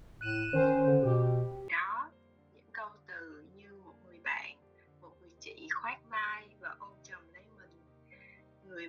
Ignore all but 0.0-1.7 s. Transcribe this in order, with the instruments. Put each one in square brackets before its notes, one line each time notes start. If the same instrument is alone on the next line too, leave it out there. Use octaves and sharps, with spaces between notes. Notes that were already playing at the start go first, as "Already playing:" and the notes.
[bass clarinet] A2 [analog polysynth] F#6 D#7 E7
[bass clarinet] D#3 [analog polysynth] C#4 C5
[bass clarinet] D3
[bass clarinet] B2 [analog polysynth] G4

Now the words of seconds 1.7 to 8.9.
đó, những câu từ như một người bạn, một người chị khoác vai và ôm chầm lấy mình. Người